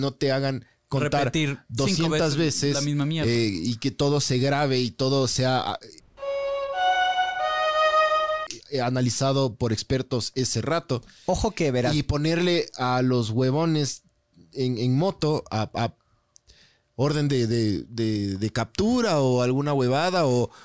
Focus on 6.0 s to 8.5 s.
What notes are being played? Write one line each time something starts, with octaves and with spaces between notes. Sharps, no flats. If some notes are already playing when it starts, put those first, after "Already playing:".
C#5
F#5
D#5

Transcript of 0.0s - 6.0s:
no te hagan contar Repetir cinco 200 veces veces, la misma mierda. eh, y que todo se grabe y todo sea